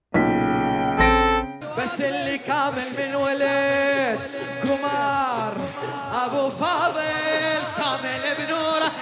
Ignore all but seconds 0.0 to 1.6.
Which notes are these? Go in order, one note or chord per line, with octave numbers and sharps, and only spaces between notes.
B1 A#2 C#3 G5 B6
A1 C4 A4 A#6 D7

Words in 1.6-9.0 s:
بس اللي كامل من ولد قمر أبو فاضل كامل بنوره.